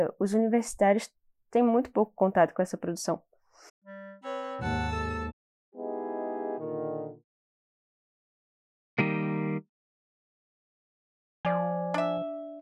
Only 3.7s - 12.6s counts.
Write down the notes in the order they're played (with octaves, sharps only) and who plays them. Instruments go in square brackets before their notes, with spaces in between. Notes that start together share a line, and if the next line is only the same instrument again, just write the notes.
[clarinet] G3
[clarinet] C4 [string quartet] B4 C#5
[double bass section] D#2 G#2 [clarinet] F#5 [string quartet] A5 E6
[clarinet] A4
[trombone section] G#3 B3 D#4 E4 G4 G#4
A#2 D3 D#3
[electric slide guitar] D#3 G3 A#3
[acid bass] F3 [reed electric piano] D5 G#5
[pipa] D4 E5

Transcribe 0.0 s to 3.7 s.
os universitários têm muito pouco contato com essa produção.